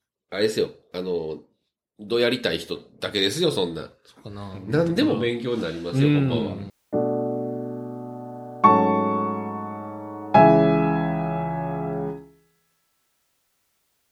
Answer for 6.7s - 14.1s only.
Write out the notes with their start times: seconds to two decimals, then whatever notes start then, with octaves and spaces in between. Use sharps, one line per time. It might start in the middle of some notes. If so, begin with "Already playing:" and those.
6.93 B2 A3 D4
8.64 G#2 F#3 A3 C#4 A5 C#6
10.34 C#2 C#3 E3 E5 G#5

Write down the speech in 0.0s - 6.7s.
あれですよ、あの、どやりたい人だけですよ、そんな。そうかな。何でも勉強になりますよ、うんほん